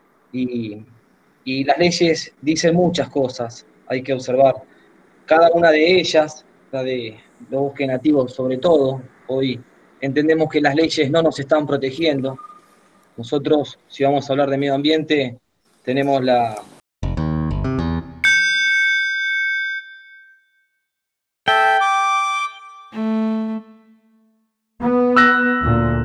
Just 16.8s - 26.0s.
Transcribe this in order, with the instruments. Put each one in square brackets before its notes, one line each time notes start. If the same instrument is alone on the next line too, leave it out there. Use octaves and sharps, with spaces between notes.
[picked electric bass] F1
D#2
G1
C3
E2
[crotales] G6 C#7
[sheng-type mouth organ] A4 E5 [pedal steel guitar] G5
[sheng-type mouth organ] D6
[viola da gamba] A3
[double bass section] B3
[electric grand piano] E6 F#6 A#6
[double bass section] D2 A#2